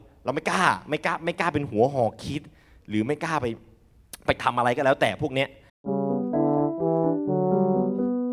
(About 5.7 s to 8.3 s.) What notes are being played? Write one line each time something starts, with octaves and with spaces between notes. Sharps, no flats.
C#3 G3
B3
D3 E4
E4
E3 G4
D4
D3 F#3
G3
B3
B3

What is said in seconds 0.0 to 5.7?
เราไม่กล้าไม่กล้าไม่กล้าเป็นหัวหอกคิดหรือไม่กล้าไปไปทำอะไรก็แล้ว แต่พวกเนี้ย